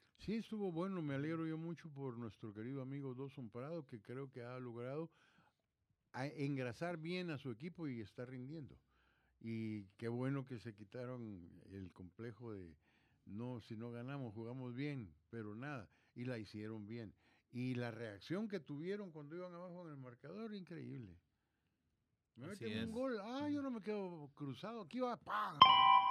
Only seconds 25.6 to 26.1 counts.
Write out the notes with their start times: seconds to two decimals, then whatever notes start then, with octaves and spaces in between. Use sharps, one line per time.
25.62 C6
25.65 G5
25.69 B5